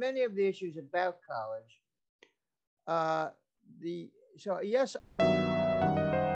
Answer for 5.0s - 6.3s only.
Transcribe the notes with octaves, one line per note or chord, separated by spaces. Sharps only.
G2 D#3 F#3 B3 E5
F#2 D#3 G3 F#5
D#5
C5